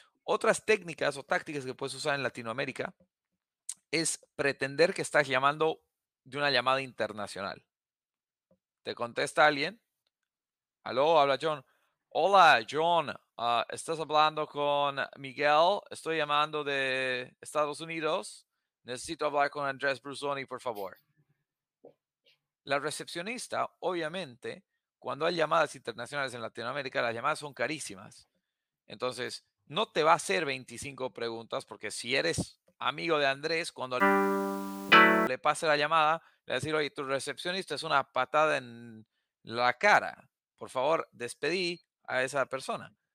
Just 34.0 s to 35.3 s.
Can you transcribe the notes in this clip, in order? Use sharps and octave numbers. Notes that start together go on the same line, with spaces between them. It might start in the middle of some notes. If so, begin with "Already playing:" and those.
Already playing: G3 D4 G4 D5
F#3 A3 E4 B4 D5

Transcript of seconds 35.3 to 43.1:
le pase la llamada, le va a decir, oye, tu recepcionista es una patada en la cara. Por favor, despedí a esa persona.